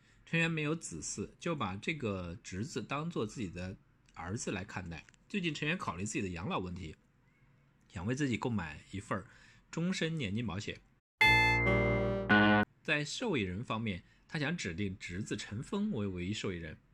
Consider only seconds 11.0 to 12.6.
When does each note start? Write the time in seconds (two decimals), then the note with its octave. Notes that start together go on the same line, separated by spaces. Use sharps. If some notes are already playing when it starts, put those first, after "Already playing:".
11.21 A#1 A5 C7
11.66 G3
12.31 G#2 F#6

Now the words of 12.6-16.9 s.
在受益人方面，他想指定侄子陈峰为唯一受益人。